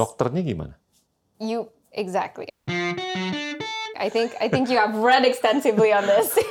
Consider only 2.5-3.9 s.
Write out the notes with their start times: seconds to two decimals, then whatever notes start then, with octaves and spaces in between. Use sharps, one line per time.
2.69 F3
2.98 F#4
3.15 F#3
3.33 D4
3.61 A4